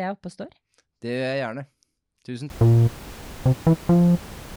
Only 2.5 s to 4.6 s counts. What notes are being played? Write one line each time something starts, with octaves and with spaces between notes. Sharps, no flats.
A#2
C3
E3
F3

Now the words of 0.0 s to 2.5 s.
er oppe og står. Det gjør jeg gjerne. Tusen